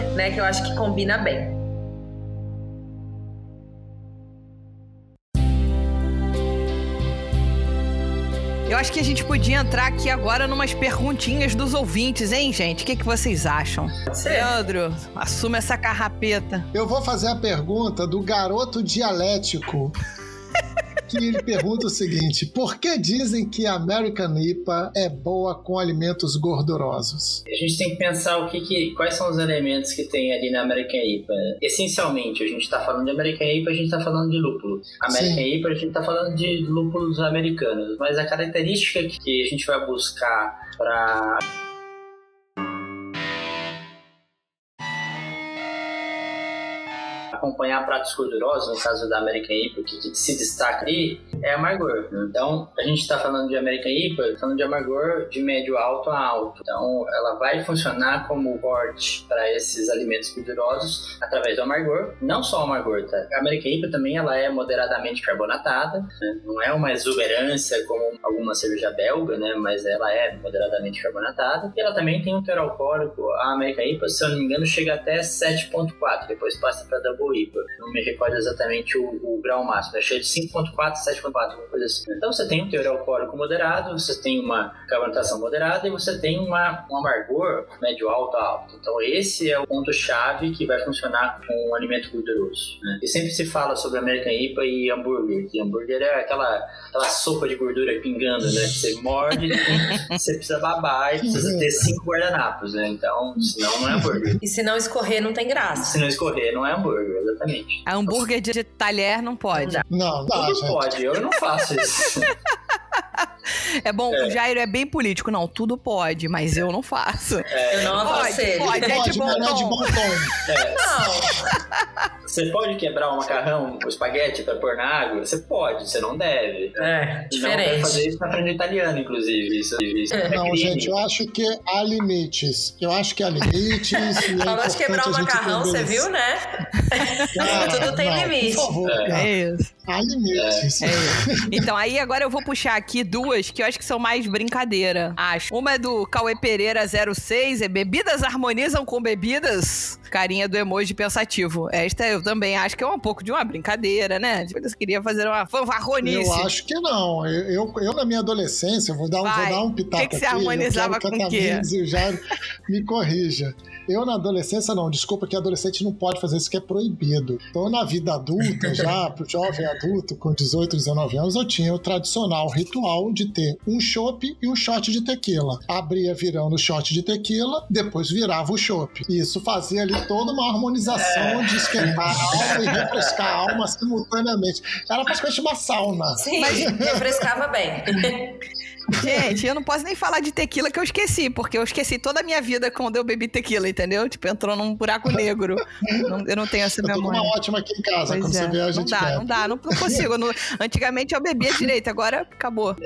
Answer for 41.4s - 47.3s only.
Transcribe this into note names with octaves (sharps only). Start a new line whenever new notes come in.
G4
G2 C#5
E2
D#2 A5 B5
D#4
E5 F5
F#5 A5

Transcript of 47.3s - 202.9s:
acompanhar pratos gordurosos, no caso da American IPA, que, se destaca ali é amargor. Então, a gente está falando de American IPA, falando de amargor de médio alto a alto. Então, ela vai funcionar como corte para esses alimentos gordurosos através do amargor. Não só o amargor, tá? A American IPA também ela é moderadamente carbonatada, né? não é uma exuberância como alguma cerveja belga, né? Mas ela é moderadamente carbonatada. E ela também tem um teor alcoólico. A American IPA, se eu não me engano, chega até 7.4, depois passa para Double IPA. Não me recordo exatamente o, o grau máximo. É cheio de 5.4, 7.4, uma coisa assim. Então você tem um teor alcoólico moderado, você tem uma carbonatação moderada e você tem uma, um amargor médio alto a alto. Então esse é o ponto-chave que vai funcionar com um alimento gorduroso. Né? E sempre se fala sobre American IPA e hambúrguer. E hambúrguer é aquela, aquela sopa de gordura pingando, né? Você morde, você precisa babar e precisa ter cinco guardanapos, né? Então, senão não é hambúrguer. E se não escorrer, não tem graça. Se não escorrer, não é hambúrguer, exatamente. A hambúrguer de, talher não pode. Não, dá, Tudo gente. pode, eu não faço isso. É bom, É. o Jairo é bem político. Não, tudo pode, mas eu não faço. Eu não Pode, aconselho. pode. é de Pode, bom não é de tom. bom tom. É, Não. você pode quebrar o macarrão, o espaguete pra pôr na água? Você pode, você não deve. É, Não deve diferente. fazer isso na frente do italiano, inclusive. Isso, isso é Não, crime. gente, eu acho que há limites. Eu acho que há limites. é Falou de quebrar o macarrão, você viu, né? Cara, Tudo tem não, limite. Por favor, É. não. É isso. há limites. É isso. Então, aí agora eu vou puxar aqui duas que eu acho que são mais brincadeira. Acho. Uma é do Cauê Pereira 06, é Bebidas harmonizam com bebidas? Carinha do emoji pensativo. Esta eu também acho que é um pouco de uma brincadeira, né? Tipo, Eles queriam fazer uma fanfarronice. Eu acho que não. Eu, eu, eu, na minha adolescência, vou dar, um- Vai. vou dar um pitaco Que que você aqui. harmonizava eu quero que com o quê? E Jairo me corrija. Eu, na adolescência, não. Desculpa que adolescente não pode fazer isso que é proibido. Então, na vida adulta, já, pro jovem adulto, com 18, 19 anos, eu tinha o tradicional ritual de ter um chopp e um shot de tequila. Abria virando o shot de tequila, depois virava o chopp. E isso fazia ali toda uma harmonização de esquentar a alma e refrescar a alma simultaneamente. Era praticamente uma sauna. Sim, refrescava bem. Gente, eu não posso nem falar de tequila que eu esqueci, porque eu esqueci toda a minha vida quando eu bebi tequila, entendeu? Tipo, entrou num buraco negro. Não- eu não tenho essa Eu memória. uma ótima aqui em casa, Pois quando você é. vê a não gente dá, bebe. não dá, não, não consigo. Não- antigamente eu bebia direito, agora acabou.